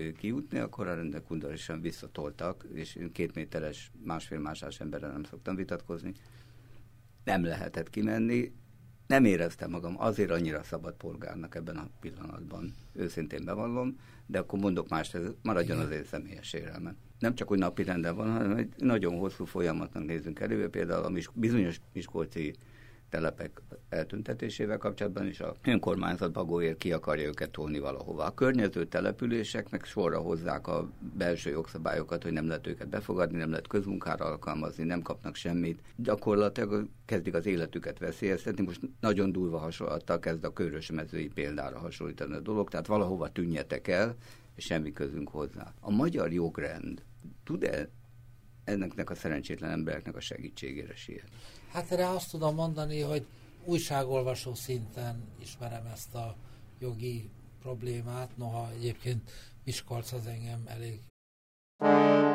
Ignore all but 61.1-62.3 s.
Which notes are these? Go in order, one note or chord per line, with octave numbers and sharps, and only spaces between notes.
D3 G#3 D4